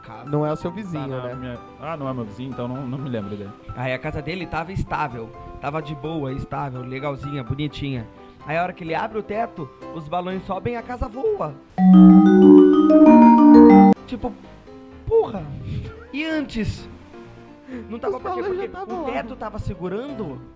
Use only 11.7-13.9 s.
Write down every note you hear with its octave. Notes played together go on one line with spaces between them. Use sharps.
F#3
D#4
G3
F#4
D4
D4
D#4
D#5
A#3
A#3
D4
A#4
G3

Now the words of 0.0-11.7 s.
Casa. Não é o seu Tá vizinho, na né? minha- Ah, não é meu vizinho, então não, não me lembro dele. Aí a casa dele tava estável, tava de boa, estável, legalzinha, bonitinha. Aí a hora que ele abre o teto, os balões sobem e a casa voa.